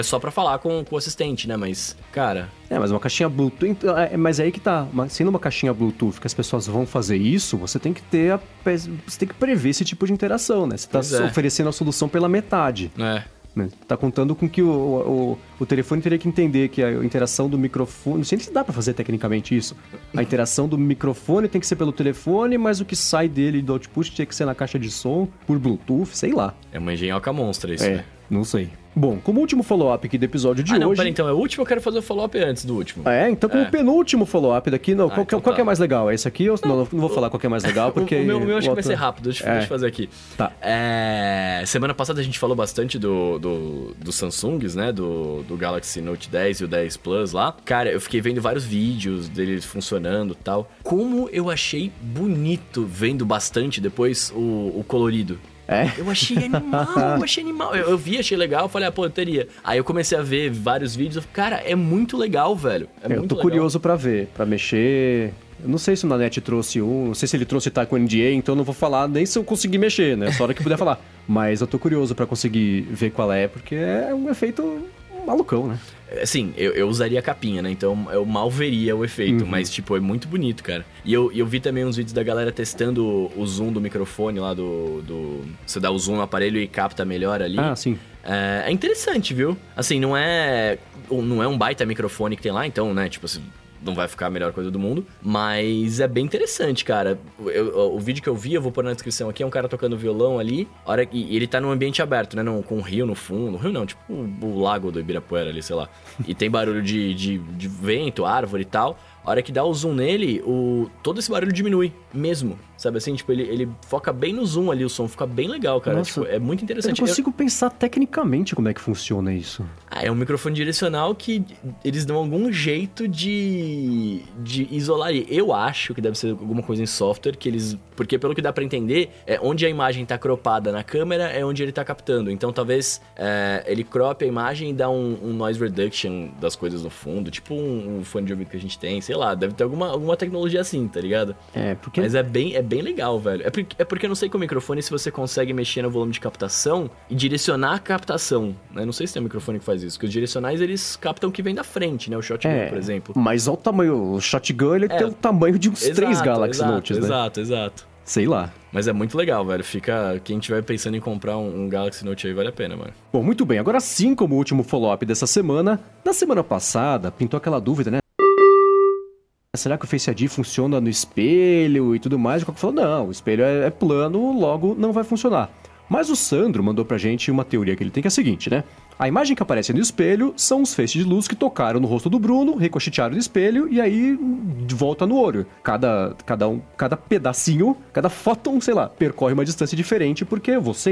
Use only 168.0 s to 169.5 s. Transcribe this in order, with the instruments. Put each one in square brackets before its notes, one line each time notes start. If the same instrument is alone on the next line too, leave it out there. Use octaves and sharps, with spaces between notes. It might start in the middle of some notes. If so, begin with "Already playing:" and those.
[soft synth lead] G4
G4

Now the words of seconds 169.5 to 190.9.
Será que o Face ID funciona no espelho e tudo mais? O Coca falou, não, o espelho é, é plano, logo não vai funcionar. Mas o Sandro mandou pra gente uma teoria que ele tem que é a seguinte, né? A imagem que aparece no espelho são os feixes de luz que tocaram no rosto do Bruno, ricochetearam no espelho e aí volta no olho. Cada, cada, um, cada pedacinho, cada fóton, sei lá, percorre uma distância diferente porque você